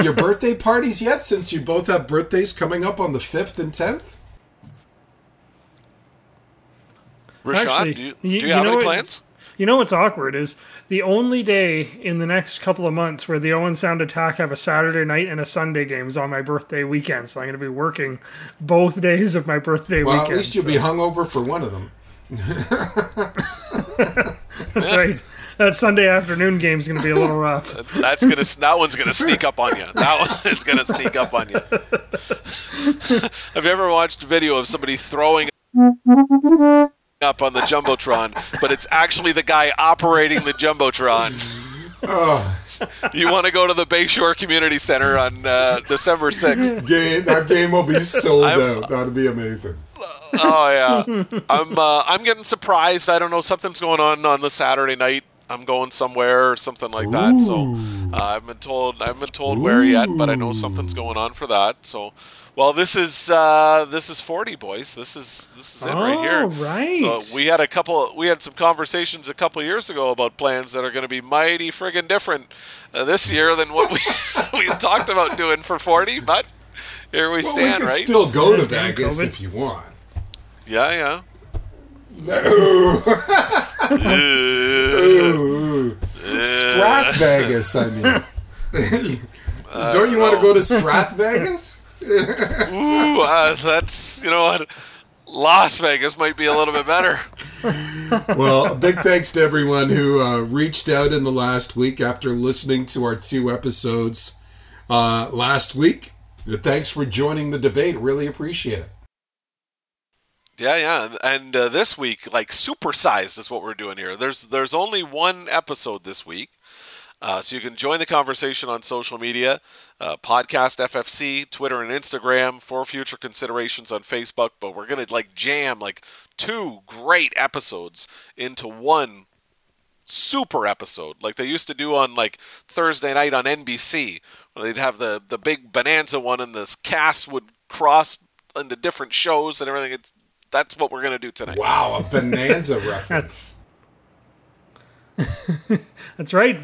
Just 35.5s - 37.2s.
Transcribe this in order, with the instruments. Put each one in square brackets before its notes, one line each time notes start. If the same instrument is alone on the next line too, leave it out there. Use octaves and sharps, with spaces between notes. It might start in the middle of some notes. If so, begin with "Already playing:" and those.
[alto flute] B3
B3
C#4
C#4
D4
E4
D4